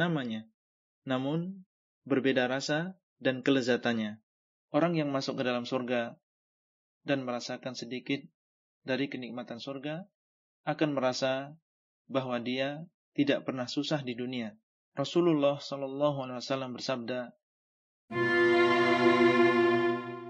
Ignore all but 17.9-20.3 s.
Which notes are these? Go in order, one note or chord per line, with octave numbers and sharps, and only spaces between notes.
B2 F4